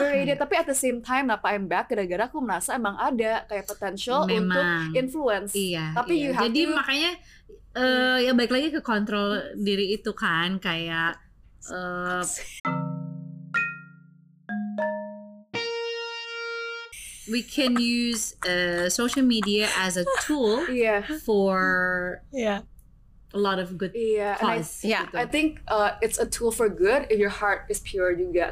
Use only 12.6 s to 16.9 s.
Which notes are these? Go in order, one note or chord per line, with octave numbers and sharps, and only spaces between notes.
D3 F3 C4 E6
F6 A#6 D#7
G#3
D#5 A#5 A6
A#4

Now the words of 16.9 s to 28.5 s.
we can use eh, social media as a tool Iya, for Iya. A lot of good iya. And I, cause. Iya. gitu. I think uh, it's a tool for good if your heart is pure juga.